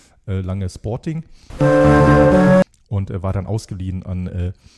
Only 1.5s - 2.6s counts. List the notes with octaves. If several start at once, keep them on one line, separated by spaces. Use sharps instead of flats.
D3 C5
D2
D3
F#3 C#5